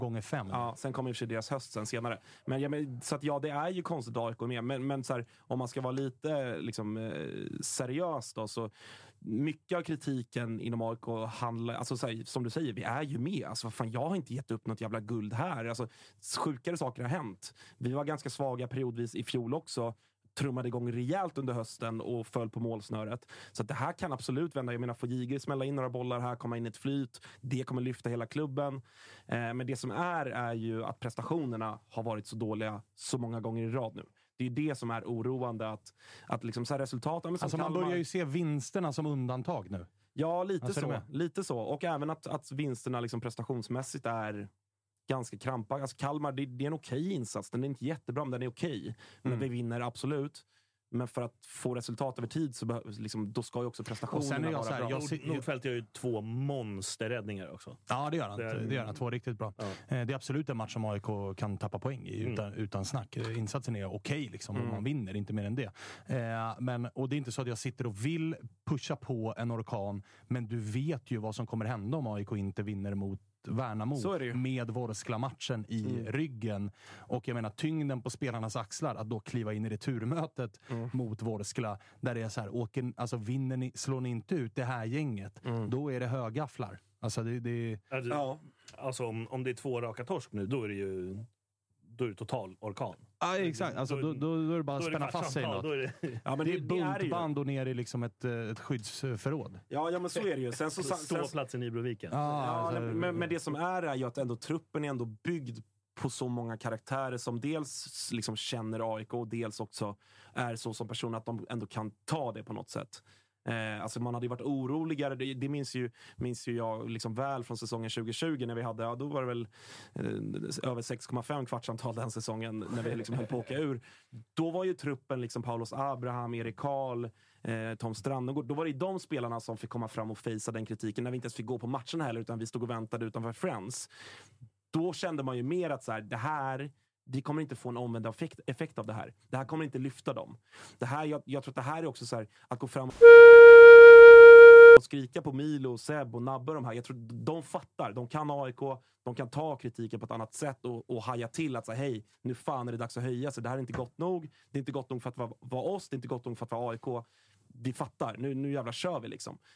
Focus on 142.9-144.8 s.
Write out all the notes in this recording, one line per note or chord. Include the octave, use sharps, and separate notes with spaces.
A#4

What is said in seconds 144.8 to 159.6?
och skrika på Milo, Seb och Nabbe och de här. Jag tror de fattar. De kan AIK, de kan ta kritiken på ett annat sätt och, och haja till att säga hej, nu fan är det dags att höja sig. Det här är inte gott nog. Det är inte gott nog för att vara, vara oss, det är inte gott nog för att vara AIK. Vi fattar, nu, nu jävlar kör vi liksom.